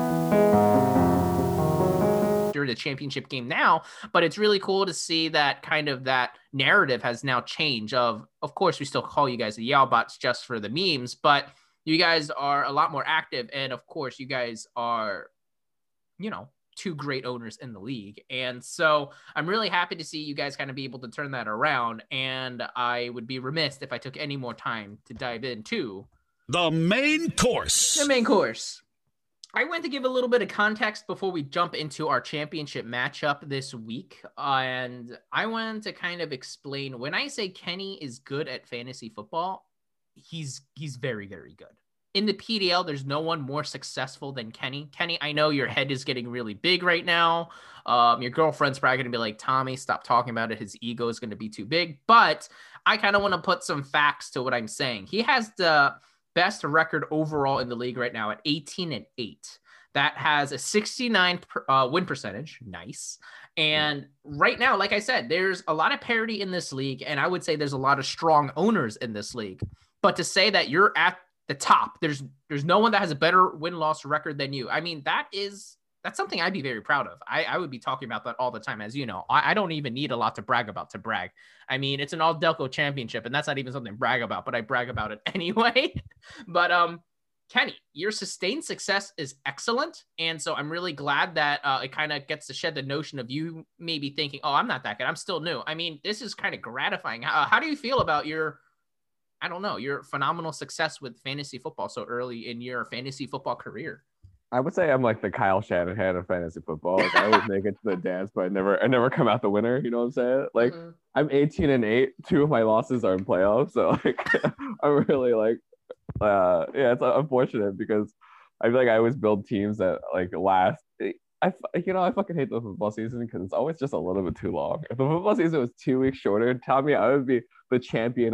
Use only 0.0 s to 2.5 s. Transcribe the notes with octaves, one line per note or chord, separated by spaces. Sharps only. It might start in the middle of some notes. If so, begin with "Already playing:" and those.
Already playing: E3 B3
E3
G#3
G#2
C3
F2
F2
C3
D#3
F#3
G#3
G#3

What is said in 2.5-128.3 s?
You're in the championship game now, but it's really cool to see that kind of that narrative has now changed. Of of course, we still call you guys the Yalbots just for the memes, but you guys are a lot more active, and of course, you guys are, you know, two great owners in the league. And so I'm really happy to see you guys kind of be able to turn that around. And I would be remiss if I took any more time to dive into the main course. The main course. I went to give a little bit of context before we jump into our championship matchup this week. And I wanted to kind of explain when I say Kenny is good at fantasy football, he's he's very, very good in the PDL, there's no one more successful than Kenny. Kenny, I know your head is getting really big right now. Um, your girlfriend's probably going to be like, Tommy, stop talking about it. His ego is going to be too big. But I kind of want to put some facts to what I'm saying. He has the best record overall in the league right now at 18 and 8. That has a 69 uh, win percentage. Nice. And right now, like I said, there's a lot of parity in this league. And I would say there's a lot of strong owners in this league. But to say that you're at the top. There's there's no one that has a better win loss record than you. I mean, that is that's something I'd be very proud of. I, I would be talking about that all the time, as you know. I, I don't even need a lot to brag about to brag. I mean, it's an all Delco championship, and that's not even something to brag about, but I brag about it anyway. but um, Kenny, your sustained success is excellent, and so I'm really glad that uh, it kind of gets to shed the notion of you maybe thinking, "Oh, I'm not that good. I'm still new." I mean, this is kind of gratifying. How, how do you feel about your I don't know, your phenomenal success with fantasy football so early in your fantasy football career. I would say I'm like the Kyle Shanahan of fantasy football. Like I always make it to the dance, but I never I never come out the winner. You know what I'm saying? Like mm-hmm. I'm 18 and 8. Two of my losses are in playoffs. So like I'm really like uh yeah, it's unfortunate because I feel like I always build teams that like last I you know I fucking hate the football season because it's always just a little bit too long. If the football season was two weeks shorter, tell me I would be the champion